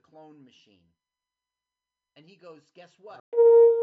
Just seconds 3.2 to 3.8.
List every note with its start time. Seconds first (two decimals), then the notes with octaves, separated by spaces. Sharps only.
3.33 A#4